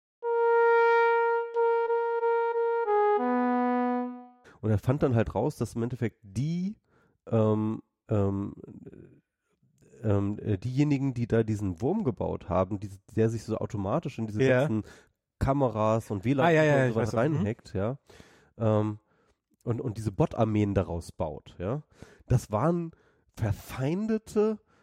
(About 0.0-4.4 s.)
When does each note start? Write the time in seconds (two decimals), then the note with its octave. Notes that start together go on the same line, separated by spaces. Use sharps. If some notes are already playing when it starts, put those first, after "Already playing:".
0.25 A#4
1.56 A#4
1.88 A#4
2.21 A#4
2.53 A#4
2.86 G#4
3.19 B3